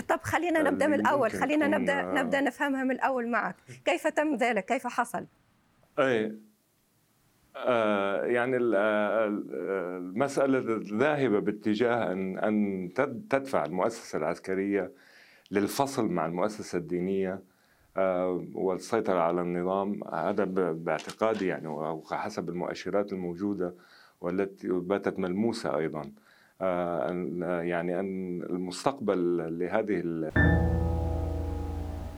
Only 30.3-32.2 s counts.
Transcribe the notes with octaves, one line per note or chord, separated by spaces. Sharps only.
A#1 E2 A6